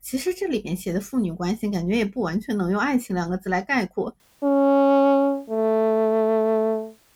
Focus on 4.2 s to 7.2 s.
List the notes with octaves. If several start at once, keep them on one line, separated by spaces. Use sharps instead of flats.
C#4
A3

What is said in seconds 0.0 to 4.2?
其实这里面写的父女关系，感觉也不完全能用爱情两个字来概括。